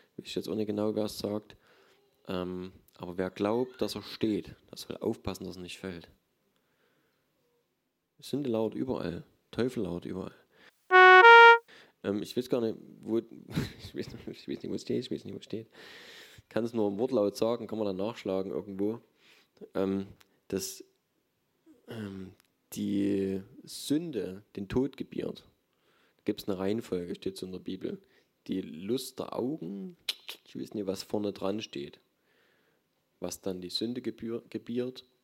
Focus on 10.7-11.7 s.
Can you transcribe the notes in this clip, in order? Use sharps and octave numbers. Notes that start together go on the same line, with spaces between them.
F#4
A#4